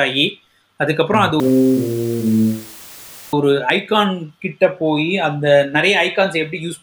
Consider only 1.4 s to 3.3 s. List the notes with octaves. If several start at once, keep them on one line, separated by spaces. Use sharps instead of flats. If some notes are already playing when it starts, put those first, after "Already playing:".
Already playing: C3
A#2
A2